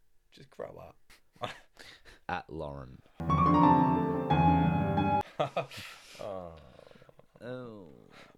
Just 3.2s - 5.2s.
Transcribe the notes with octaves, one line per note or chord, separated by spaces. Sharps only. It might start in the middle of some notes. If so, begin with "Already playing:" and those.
Already playing: E2
F2 C#6
D6
D3 C6
A#5
C3 A5
C3
A3
C4
E2 G#5
C#3
G2
G3
G3 G#5